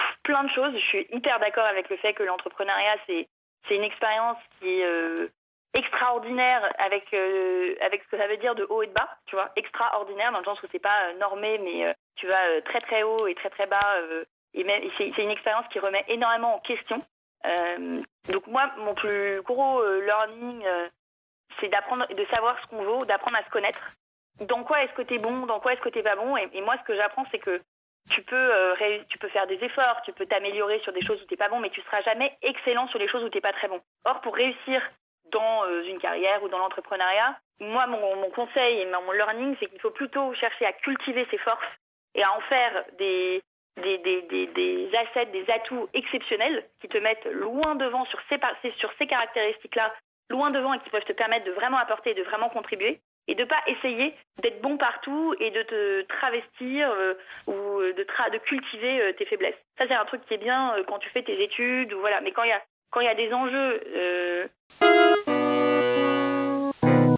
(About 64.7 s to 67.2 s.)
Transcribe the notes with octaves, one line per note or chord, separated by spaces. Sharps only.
E4 F4 G#4 F5
B2 B3 D4
C#4
F2 B2 D3 D#3 F3 B3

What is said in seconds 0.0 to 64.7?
plein de choses. Je suis hyper d'accord avec le fait que l'entrepreneuriat c'est c'est une expérience qui est euh, extraordinaire avec euh, avec ce que ça veut dire de haut et de bas, tu vois, extraordinaire dans le sens où c'est pas euh, normé, mais euh, tu vas euh, très très haut et très très bas, euh, et même c'est une expérience qui remet énormément en question. donc moi, mon plus gros learning, c'est d'apprendre, de savoir ce qu'on vaut, d'apprendre à se connaître. Dans quoi est-ce que t'es bon, dans quoi est-ce que t'es pas bon, et, moi ce que j'apprends, c'est que tu peux, euh, tu peux faire des efforts, tu peux t'améliorer sur des choses où t'es pas bon, mais tu seras jamais excellent sur les choses où t'es pas très bon. Or, pour réussir dans euh, une carrière ou dans l'entrepreneuriat, moi, mon, mon conseil et mon learning, c'est qu'il faut plutôt chercher à cultiver ses forces et à en faire des, des, des, des, des assets, des atouts exceptionnels qui te mettent loin devant sur ces, sur ces caractéristiques-là, loin devant et qui peuvent te permettre de vraiment apporter de vraiment contribuer et de pas essayer d'être bon partout et de te travestir euh, ou de tra de cultiver euh, tes faiblesses. Ça c'est un truc qui est bien euh, quand tu fais tes études ou voilà, mais quand il y a quand il y a des enjeux euh,